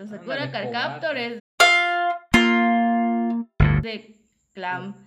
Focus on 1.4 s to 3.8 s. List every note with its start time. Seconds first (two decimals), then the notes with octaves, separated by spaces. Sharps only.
1.60 F4 F5
2.34 A#3 F4
3.60 G1 D2 A2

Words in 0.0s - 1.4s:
La Sakura Carcaptor es